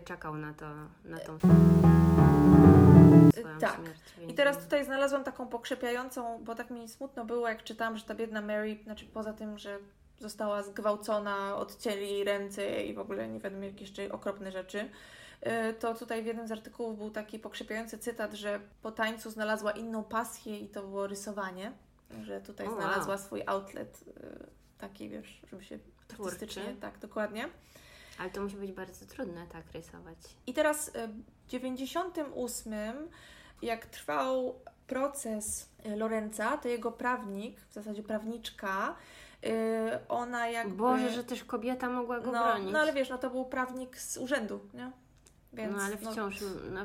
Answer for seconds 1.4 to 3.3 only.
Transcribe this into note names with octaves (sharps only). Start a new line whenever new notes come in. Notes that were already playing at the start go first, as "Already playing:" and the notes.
F#3
E2 E3
E2 E3
D2 D3
F#3
E2 E3
F#2 F#3 G3
B2 B3
D3 D4
E3 E4
E3 E4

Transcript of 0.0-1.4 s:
czekał na, to, na tą e,